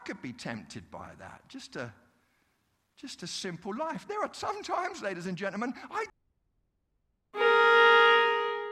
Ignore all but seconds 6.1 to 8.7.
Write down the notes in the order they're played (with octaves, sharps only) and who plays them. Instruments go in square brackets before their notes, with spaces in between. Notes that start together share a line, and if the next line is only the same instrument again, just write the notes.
[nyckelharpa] G#4 A#4